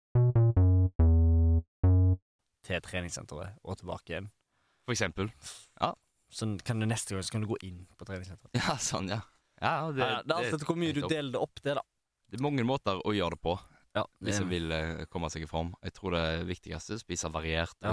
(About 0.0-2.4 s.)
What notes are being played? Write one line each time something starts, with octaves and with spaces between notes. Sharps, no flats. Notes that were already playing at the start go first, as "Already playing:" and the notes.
B2
A#2
F#2
E2
F#2